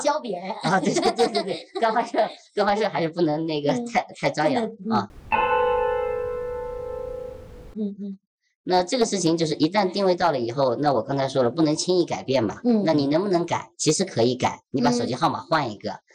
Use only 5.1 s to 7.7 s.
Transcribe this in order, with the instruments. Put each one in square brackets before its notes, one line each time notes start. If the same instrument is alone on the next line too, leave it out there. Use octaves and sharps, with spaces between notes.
[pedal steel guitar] A4 B4 C5 G#5 A5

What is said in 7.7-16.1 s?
嗯嗯。那这个事情就是一旦定位到了以后，那我刚才说了不能轻易改变嘛。嗯。那你能不能改？其实可以改，你把手机号码换一个，